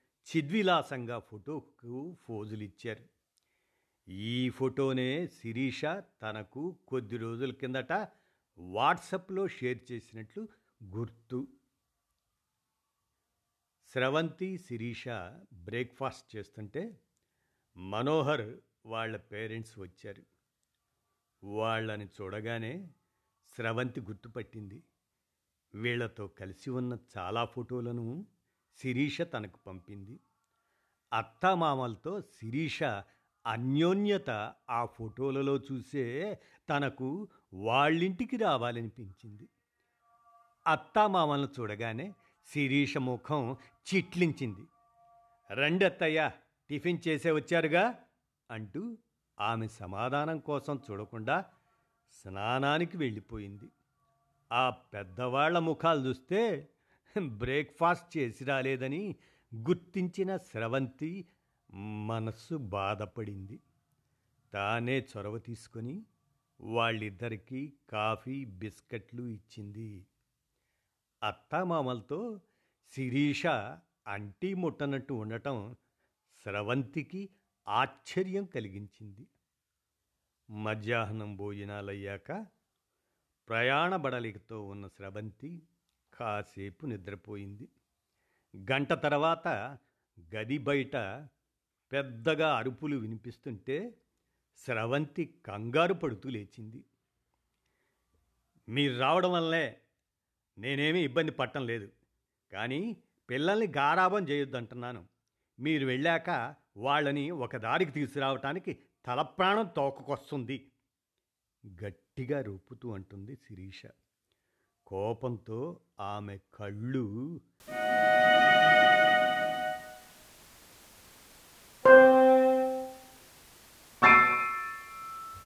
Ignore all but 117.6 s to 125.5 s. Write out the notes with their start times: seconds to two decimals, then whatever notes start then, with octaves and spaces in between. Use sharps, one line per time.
117.72 D#5 F#5
121.86 C4 C5
124.02 C#6 E6 A6 C7 D7 D#7